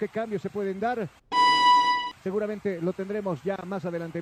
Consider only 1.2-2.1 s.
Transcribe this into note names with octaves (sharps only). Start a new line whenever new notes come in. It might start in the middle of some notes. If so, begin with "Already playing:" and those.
B5